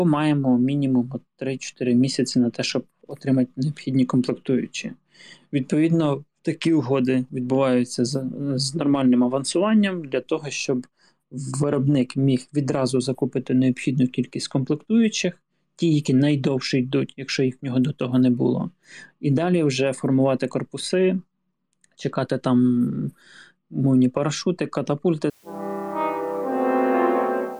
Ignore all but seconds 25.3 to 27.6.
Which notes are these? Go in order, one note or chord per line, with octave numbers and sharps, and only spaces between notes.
G2 E3 G3
D#4
C#2 B2 F#3 A3 C4
F4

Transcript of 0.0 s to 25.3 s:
маємо мінімум 3-4 місяці на те, щоб отримати необхідні комплектуючі. Відповідно, такі угоди відбуваються з, з нормальним авансуванням для того, щоб виробник міг відразу закупити необхідну кількість комплектуючих, ті, які найдовше йдуть, якщо їх в нього до того не було. І далі вже формувати корпуси, чекати там мовні парашути, катапульти